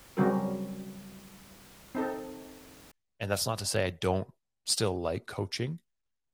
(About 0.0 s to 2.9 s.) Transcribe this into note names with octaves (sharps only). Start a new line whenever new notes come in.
C#3 F#3 G3 C4 F#4 A#4
C4 D#4 A4